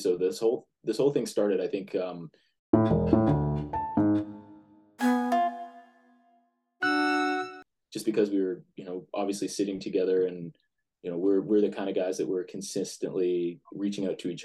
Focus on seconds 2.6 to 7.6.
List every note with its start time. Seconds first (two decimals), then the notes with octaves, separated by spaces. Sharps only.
2.73 A2
2.90 E1
3.13 A2
3.27 D2
3.73 A5
3.97 G#2
5.01 B3 G#5
5.32 F4
6.83 D4 F#4 F#5 E6 F#6